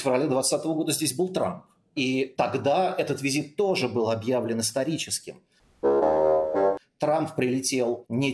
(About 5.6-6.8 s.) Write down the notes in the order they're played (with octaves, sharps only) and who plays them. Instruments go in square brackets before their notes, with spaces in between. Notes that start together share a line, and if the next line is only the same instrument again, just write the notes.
[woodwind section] C#2
D#2
G2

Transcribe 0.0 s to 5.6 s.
феврале 2020 года здесь был Трамп. И тогда этот визит тоже был объявлен историческим.